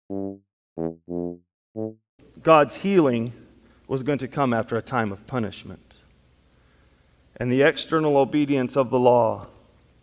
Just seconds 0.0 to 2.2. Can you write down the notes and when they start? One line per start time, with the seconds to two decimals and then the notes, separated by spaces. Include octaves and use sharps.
0.10 G2
0.77 E2
1.09 F2
1.76 A2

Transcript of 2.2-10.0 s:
God's healing was going to come after a time of punishment. And the external obedience of the law